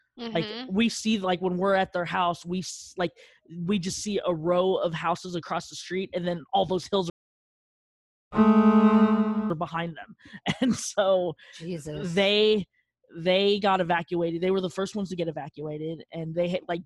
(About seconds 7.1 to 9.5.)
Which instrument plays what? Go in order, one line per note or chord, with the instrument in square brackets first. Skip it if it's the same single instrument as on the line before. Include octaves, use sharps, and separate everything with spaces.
[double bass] G#3 A3